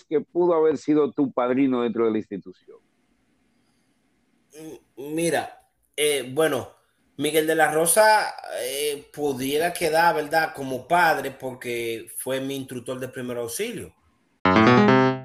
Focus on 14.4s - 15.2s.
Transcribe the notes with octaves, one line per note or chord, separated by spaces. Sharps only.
F#2
A2
B2
G#3
C3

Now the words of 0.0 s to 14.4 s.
que pudo haber sido tu padrino dentro de la institución? Mm, mira, eh, bueno, Miguel de la Rosa eh, pudiera quedar, ¿verdad? Como padre porque fue mi instructor de primer auxilio.